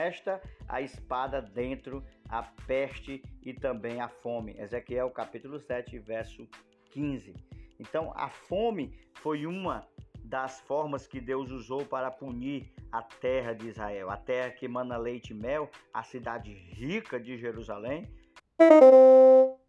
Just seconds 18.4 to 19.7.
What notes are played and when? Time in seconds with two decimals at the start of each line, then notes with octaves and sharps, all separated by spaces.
18.60 E4
18.70 D#4
18.81 C4
18.92 C4